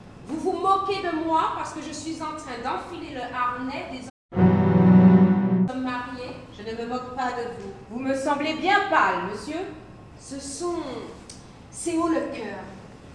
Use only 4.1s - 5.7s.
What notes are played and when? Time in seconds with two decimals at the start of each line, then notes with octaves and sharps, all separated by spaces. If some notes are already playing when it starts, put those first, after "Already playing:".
4.35 G2 B2 E3 F#3 G3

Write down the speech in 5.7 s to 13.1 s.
hommes mariés Je ne me moque pas de vous. Vous me semblez bien pâle, monsieur. Ce sont... C'est haut le cœur.